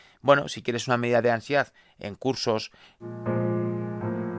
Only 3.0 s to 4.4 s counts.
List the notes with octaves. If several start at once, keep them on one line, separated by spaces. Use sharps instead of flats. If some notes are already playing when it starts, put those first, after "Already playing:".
Already playing: A#2 F3 G#3
A#2 F3 G#3
A2 F3 A#3